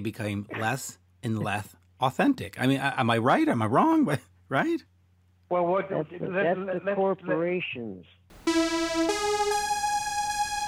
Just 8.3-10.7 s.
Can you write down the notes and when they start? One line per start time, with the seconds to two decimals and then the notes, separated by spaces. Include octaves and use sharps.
8.47 E4
9.09 G#4
9.51 G#5
10.30 G#5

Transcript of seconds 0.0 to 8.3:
became less and less authentic. I mean, am I right? Am I wrong? right? Well, what that's the, that's let, the corporations.